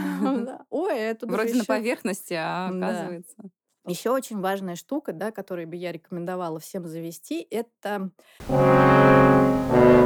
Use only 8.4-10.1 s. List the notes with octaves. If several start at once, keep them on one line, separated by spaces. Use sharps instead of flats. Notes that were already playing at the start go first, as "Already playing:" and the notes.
C#3 F#3 G#3 C4
D2 B2